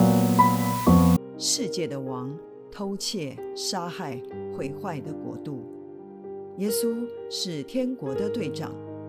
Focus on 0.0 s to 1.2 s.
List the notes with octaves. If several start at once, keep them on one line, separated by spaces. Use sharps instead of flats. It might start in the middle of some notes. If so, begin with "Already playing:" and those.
Already playing: A#2 F#3 B3
B5
F2 F3 B3 F4 C#6